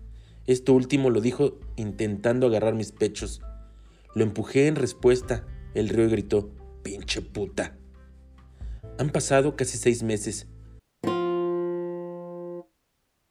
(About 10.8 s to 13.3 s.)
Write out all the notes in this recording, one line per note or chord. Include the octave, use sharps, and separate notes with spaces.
F3 F4